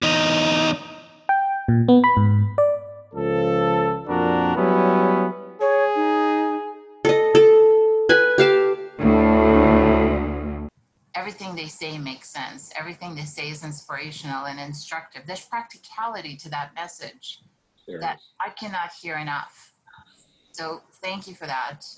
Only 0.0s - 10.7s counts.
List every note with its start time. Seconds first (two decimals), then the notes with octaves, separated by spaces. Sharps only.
0.02 E2 D#4
1.29 G5
1.68 A#2
1.88 B3
2.04 B5
2.17 G#2
2.58 D5
3.14 C#2 F3 A4
4.08 F2 A#2 D4 F#4 A#4
4.57 F#3 G3 B3 C#4 E4
5.61 G#4 C#5
5.96 D#4
7.05 A4 D#5
7.35 A4
8.09 B4 G#5
8.38 G4 F5 A5
9.00 D2 A2